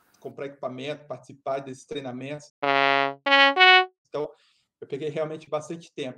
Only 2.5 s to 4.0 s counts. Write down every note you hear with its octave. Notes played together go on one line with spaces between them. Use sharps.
C#3
C#4
F#4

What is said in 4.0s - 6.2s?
Então, eu peguei realmente bastante tempo.